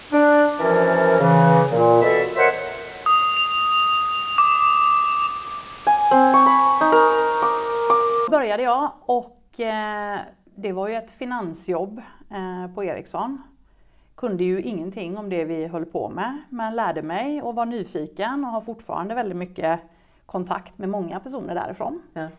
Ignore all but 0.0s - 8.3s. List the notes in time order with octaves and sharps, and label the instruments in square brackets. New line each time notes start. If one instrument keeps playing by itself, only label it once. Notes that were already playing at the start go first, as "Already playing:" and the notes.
[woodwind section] D4
F#2 E3 F3 C#4 A#4 A5
C#3 E3
A#2
B2 A4 E5
A#4 C5 C#5 D#5 E5 F#5
[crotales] D#6
F7
D6
[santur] G#5
C4
C#6
B5
D#4
A#4
D6
D6